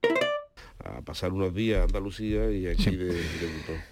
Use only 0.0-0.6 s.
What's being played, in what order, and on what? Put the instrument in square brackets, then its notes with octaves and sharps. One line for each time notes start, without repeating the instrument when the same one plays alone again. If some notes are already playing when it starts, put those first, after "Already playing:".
[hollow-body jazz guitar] A#4
E4
C5
D5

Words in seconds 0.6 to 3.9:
a pasar unos días a Andalucía y aquí de- debutó.